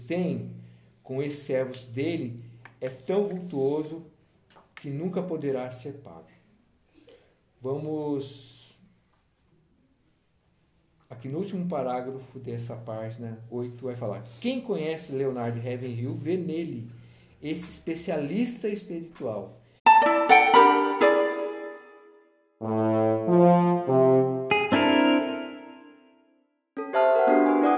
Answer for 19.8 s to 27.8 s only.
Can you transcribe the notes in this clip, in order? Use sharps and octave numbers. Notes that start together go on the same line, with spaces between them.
A5
E4 D5
A4 F#5 G5
D4 G4 A#4 B5
E4 G#4 D5
A2
F3
C3
G#4
C4 D4 E4 A4 A#4
C#4 A4
G4 C5 E5 A5 F6
A#4 F#5
B3 D4 F#4 G4 A4
B4 G#5
E4 D5 F#5 D#6